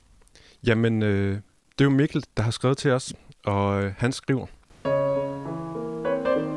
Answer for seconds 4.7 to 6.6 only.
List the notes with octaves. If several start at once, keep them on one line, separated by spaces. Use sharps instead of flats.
C#3 C#5 D#5
C#3
E3
A#3
C4 B4 C#5
C5 D5
D#3